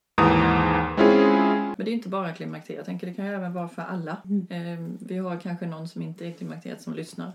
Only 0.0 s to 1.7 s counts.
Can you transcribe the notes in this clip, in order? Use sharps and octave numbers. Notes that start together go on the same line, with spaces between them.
D#2 G#2 E3 A#5 D#6
G#3 C4 C#4 E4 F4 G#4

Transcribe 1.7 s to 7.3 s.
Men det är inte bara klimakteriet. Jag tänker det kan ju även vara för alla. Eh, vi har kanske någon som inte är klimakteriet som lyssnar.